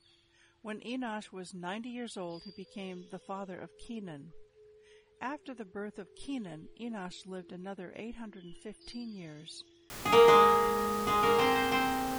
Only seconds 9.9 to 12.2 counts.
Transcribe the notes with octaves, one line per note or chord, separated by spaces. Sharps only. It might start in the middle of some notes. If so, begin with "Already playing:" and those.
G#4
A#3 A#4
G#3 G#4
G#3 G#4
A#3 A#4
C4 C5
C5
C4 C5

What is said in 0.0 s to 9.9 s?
When Enosh was 90 years old, he became the father of Kenan. After the birth of Kenan, Enosh lived another 815 years,